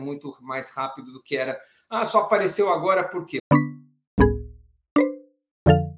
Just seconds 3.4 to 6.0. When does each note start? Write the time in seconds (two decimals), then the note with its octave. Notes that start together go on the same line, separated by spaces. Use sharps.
3.51 D3 B3 D4 C#6 B6
4.18 G1 C#2 A2 B3 G#4
4.96 D4 B4 C5
5.66 F2 D3 F3 A4 F5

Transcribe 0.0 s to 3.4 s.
muito mais rápido do que era ah, só apareceu agora por quê?